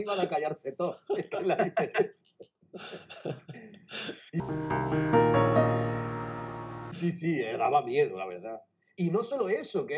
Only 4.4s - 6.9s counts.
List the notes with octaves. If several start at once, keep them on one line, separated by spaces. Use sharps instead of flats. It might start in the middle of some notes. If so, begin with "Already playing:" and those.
Already playing: C2
D#3
C2
D#3
A#2 A#4
A#1 C#5
A#2 D#5